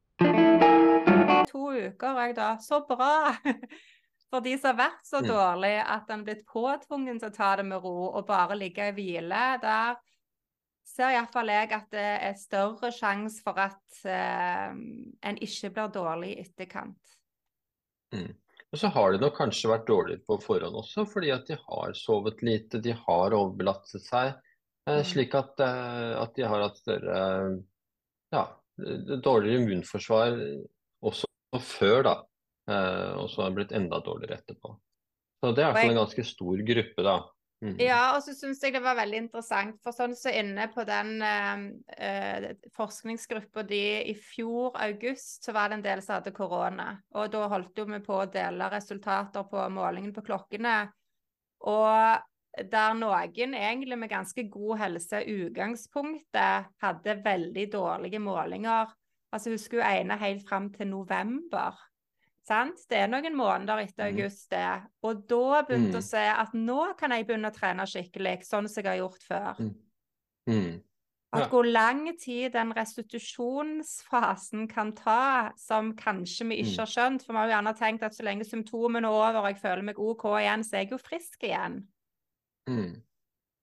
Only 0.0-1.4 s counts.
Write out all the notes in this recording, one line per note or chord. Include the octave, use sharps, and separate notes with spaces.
F3 D4
A3 E4
E4 A#4 G#5
G#2 F#3 G3 A3 F4
D4 F#4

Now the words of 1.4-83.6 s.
to uker, og jeg da Så bra! For de som har vært så mm. dårlig at en blitt påtvungen til å ta det med ro og bare ligge i hvile, der ser iallfall jeg at det er større sjanse for at eh, en ikke blir dårlig i etterkant. Mm. Og så har de nok kanskje vært dårligere på forhånd også, fordi at de har sovet lite, de har overbelastet seg. Eh, mm. Slik at, eh, at, de har hatt større ja, dårligere immunforsvar også før, da. Eh, og så har det blitt enda dårligere etterpå. Så det er en ganske stor gruppe, da. Mm. Ja, og så syns jeg det var veldig interessant, for sånn så inne på den eh, eh forskningsgruppa de i fjor august, så var det en del som hadde korona. Og da holdt jo vi på å dele resultater på målingen på klokkene. Og der noen egentlig med ganske god helse i utgangspunktet hadde veldig dårlige målinger. Altså husker hun ene helt fram til november. Sant? Det er noen måneder etter mm. august, det. Og da begynte mm. å se at nå kan jeg begynne å trene skikkelig, sånn som jeg har gjort før. Mm. Mm. Ja. At hvor lang tid den restitusjonsfasen kan ta, som kanskje vi ikke mm. har skjønt. For vi har jo gjerne tenkt at så lenge symptomene er over og jeg føler meg OK igjen, så er jeg jo frisk igjen. Mm.